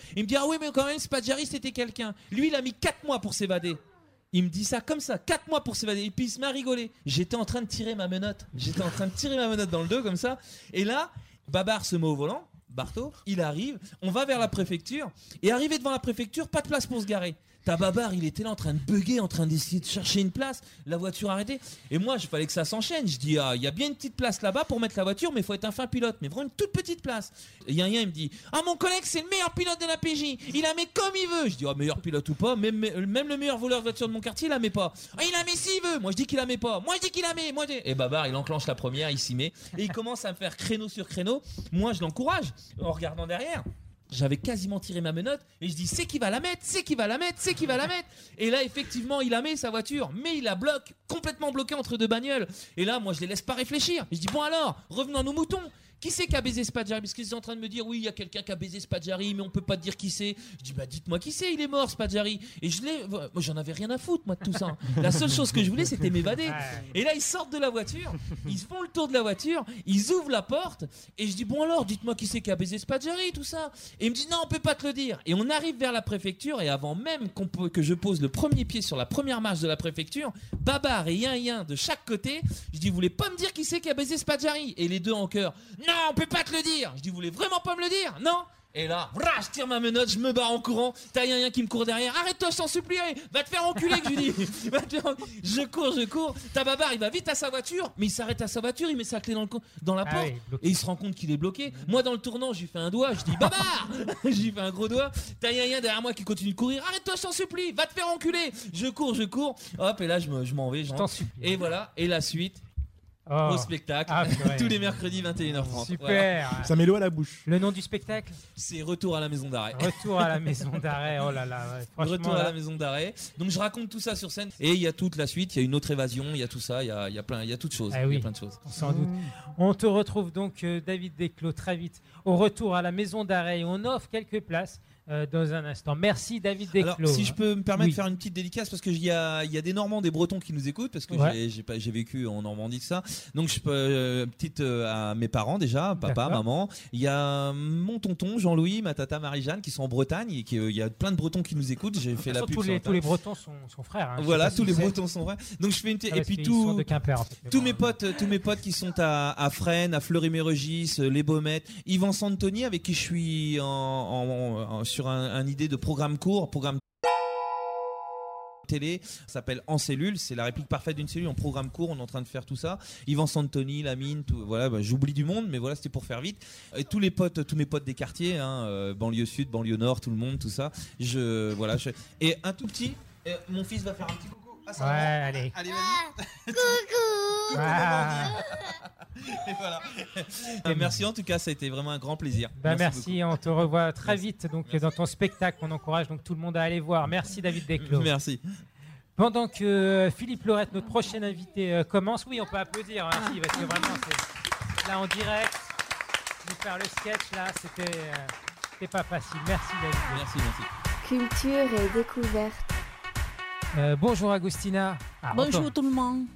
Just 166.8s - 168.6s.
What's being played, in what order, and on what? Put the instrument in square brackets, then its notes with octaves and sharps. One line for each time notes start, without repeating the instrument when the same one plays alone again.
[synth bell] B4 F5 G#5 A5 B5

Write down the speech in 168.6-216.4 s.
télé, ça s'appelle En cellule, c'est la réplique parfaite d'une cellule en programme court, on est en train de faire tout ça. Yvan Santoni, Lamine, tout, voilà, bah, j'oublie du monde, mais voilà, c'était pour faire vite. Tous les potes, tous mes potes des quartiers, hein, euh, banlieue sud, banlieue nord, tout le monde, tout ça. Je, voilà, et un tout petit, mon fils va faire un petit. Sa Ouais, allez. Allez, vas-y. Ah. Et voilà. Merci en tout cas, ça a été vraiment un grand plaisir. Bah, merci, on te revoit très vite donc Merci. dans ton spectacle. On encourage donc tout le monde à aller voir. Merci David Desclos. Merci. Pendant que euh, Philippe Lorette, notre prochain invité, euh, commence, oui, on peut applaudir, hein, si, parce que vraiment, c'est là en direct, nous faire le sketch là, c'était euh, c'était pas facile. Merci David. Merci, merci. Culture et découverte. Euh, bonjour Agustina. Ah, Bonjour tout le monde.